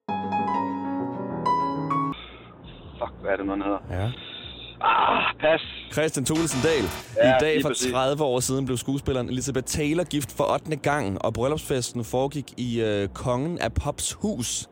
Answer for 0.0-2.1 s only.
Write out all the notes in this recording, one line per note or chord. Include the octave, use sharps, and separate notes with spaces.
G2 G#5
G2
G#5
G2
B5
C#4 A#5
C#4
C#4
B2
G3
E2
E2 B5
C#4
D#3
C#3 C#6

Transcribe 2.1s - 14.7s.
Fuck, hvad er det nu, han hedder? Ja. Ah, pas. Christian Thulesen Dahl. Ja, I dag for præcis. 30 år siden blev skuespilleren Elizabeth Taylor gift for 8. gang, og bryllupsfesten foregik i øh, Kongen af Pops hus.